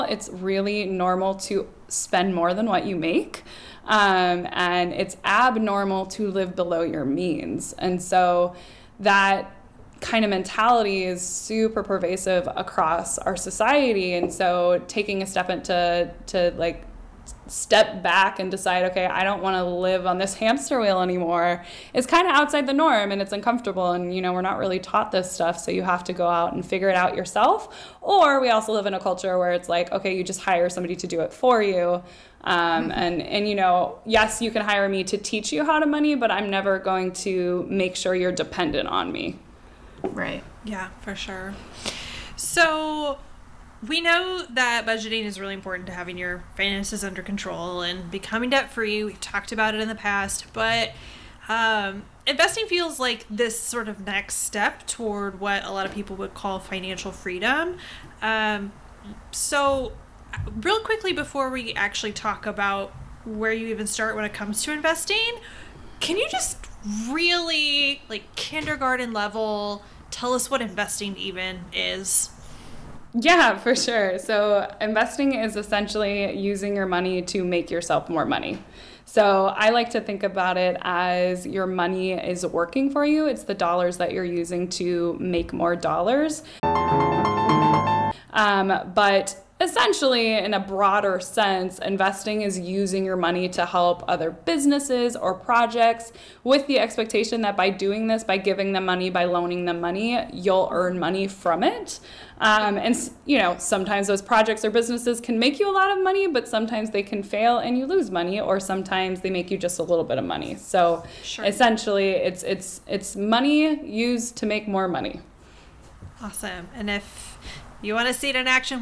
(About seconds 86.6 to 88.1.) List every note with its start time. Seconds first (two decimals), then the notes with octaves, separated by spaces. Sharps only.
86.63 E2 A5
86.75 C6
86.88 C#3 E3 A5
87.00 C6
87.12 A5
87.18 G#2
87.25 C6
87.37 A5
87.46 D#3 A3 C6
87.62 A5
87.72 G#1 C6
87.87 A5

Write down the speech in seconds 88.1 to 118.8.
Um, but essentially, in a broader sense, investing is using your money to help other businesses or projects with the expectation that by doing this, by giving them money, by loaning them money, you'll earn money from it. Um, and, you know, sometimes those projects or businesses can make you a lot of money, but sometimes they can fail and you lose money, or sometimes they make you just a little bit of money. So sure. essentially, it's, it's, it's money used to make more money. Awesome. And if you want to see it in action?